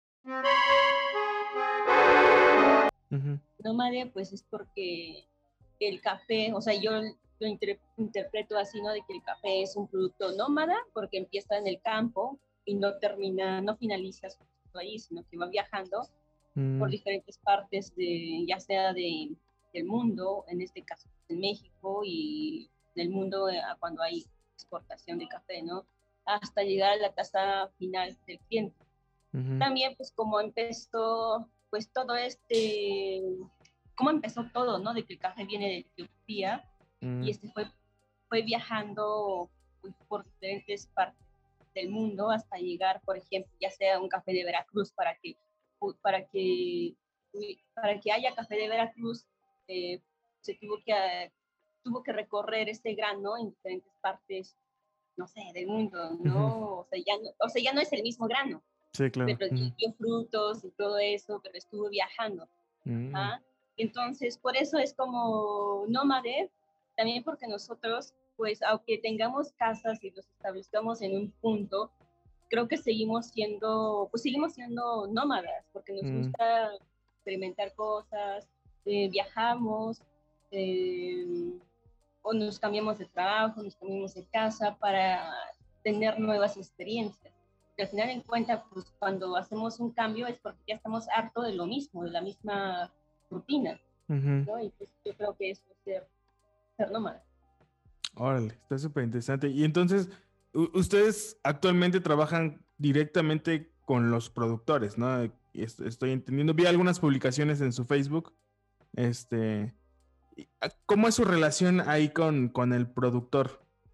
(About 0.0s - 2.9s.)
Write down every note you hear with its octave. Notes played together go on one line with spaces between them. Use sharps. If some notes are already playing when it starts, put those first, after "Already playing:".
C4
C#5 B5 C6
G#4
C4 G#4
D4 F#4 G#4 A4 B4 C5
A3 C#4 D4 D#5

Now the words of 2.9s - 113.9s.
ujú, Nómade, pues es porque el café, o sea, yo lo inter- interpreto así, ¿no? De que el café es un producto nómada porque empieza en el campo y no termina, no finaliza su ahí, sino que va viajando mm, por diferentes partes de, ya sea de, del mundo, en este caso en México y del mundo eh, cuando hay exportación de café, ¿no? Hasta llegar a la casa final del cliente. También, pues, como empezó, pues, todo este, cómo empezó todo, ¿no? De que el café viene de Etiopía mm, y este fue, fue viajando pues, por diferentes partes del mundo hasta llegar, por ejemplo, ya sea un café de Veracruz para que, para que, para que haya café de Veracruz, eh, se tuvo que, tuvo que recorrer ese grano en diferentes partes, no sé, del mundo, ¿no? O sea, ya no, o sea, ya no es el mismo grano, Sí, claro. pero dio frutos y todo eso, pero estuvo viajando. mm, ¿ah? Entonces, por eso es como nómade, también porque nosotros, pues, aunque tengamos casas y los establezcamos en un punto, creo que seguimos siendo, pues seguimos siendo nómadas, porque nos Mm. gusta experimentar cosas, eh, viajamos, eh, o nos cambiamos de trabajo, nos cambiamos de casa para tener nuevas experiencias. Y al final en cuenta, pues cuando hacemos un cambio es porque ya estamos hartos de lo mismo, de la misma rutina. ¿no? Y pues yo creo que eso es ser, ser nómada. Órale, está súper interesante. Y entonces, ustedes actualmente trabajan directamente con los productores, ¿no? Estoy entendiendo. Vi algunas publicaciones en su Facebook. Este. ¿Cómo es su relación ahí con, con el productor?